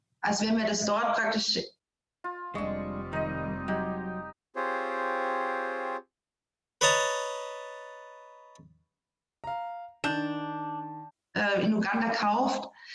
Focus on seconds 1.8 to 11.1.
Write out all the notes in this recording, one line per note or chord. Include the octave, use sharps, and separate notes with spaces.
F4
F1 G3 G#3 C4 D4 D#5 C#6
D#3 D#4 D#5
F#3 D#4 G4
C4 F4 G4 G#4 C5 C#5
B4 C#5 D#5 A5 A#5
F5 A#5
D#3 D4 G6 E7